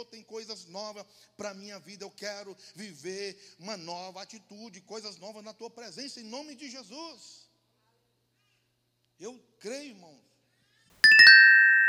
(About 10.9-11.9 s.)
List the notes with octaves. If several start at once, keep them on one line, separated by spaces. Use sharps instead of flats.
A6
E7
A#6
G6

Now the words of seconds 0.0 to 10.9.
tem coisas novas para a minha vida, eu quero viver uma nova atitude, coisas novas na tua presença, em nome de Jesus. Eu creio, irmãos,